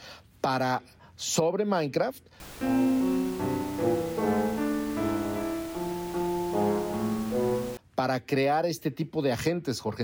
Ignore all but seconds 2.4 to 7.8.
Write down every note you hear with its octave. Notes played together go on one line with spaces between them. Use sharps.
A#2 C4
F#3
G2 C3
A#2 E3
G#2 A3
D4
G#2 E4
E4
F3
F3
G#2 G#3
A2
B2 B3